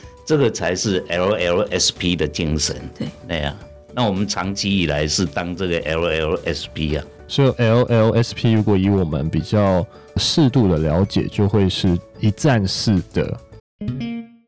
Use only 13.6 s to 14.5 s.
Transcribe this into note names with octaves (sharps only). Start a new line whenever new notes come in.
G#3
B2
C#3
A#3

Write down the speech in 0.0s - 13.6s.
这个才是 LLSP 的精神。对，那样。那我们长期以来是当这个 LLSP 啊。所以 LLSP 如果以我们比较 适度的了解，就会是一站式的